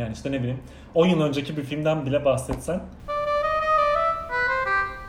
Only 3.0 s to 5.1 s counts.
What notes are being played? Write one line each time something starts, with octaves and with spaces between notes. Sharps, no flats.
D5
D5
D#5
D#5
D5
E5
B4
C5
G4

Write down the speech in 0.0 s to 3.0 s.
Yani işte ne bileyim 10 yıl önceki bir filmden bile bahsetsen